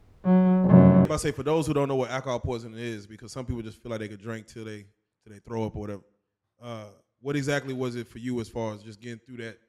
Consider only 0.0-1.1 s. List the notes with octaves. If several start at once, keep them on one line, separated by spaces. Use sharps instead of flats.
F#3
F1 F#2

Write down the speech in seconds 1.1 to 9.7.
About to say for those who don't know what alcohol poisoning is, because some people just feel like they could drink till they till they throw up or whatever. Uh, what exactly was it for you as far as just getting through that?